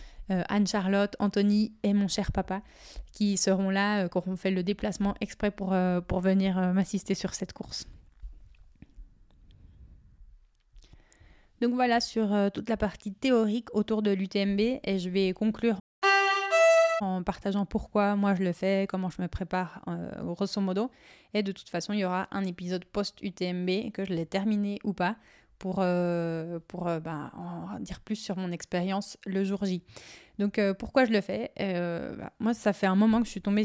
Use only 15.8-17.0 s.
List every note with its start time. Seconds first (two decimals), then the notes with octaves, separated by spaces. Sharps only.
16.03 G4
16.52 E5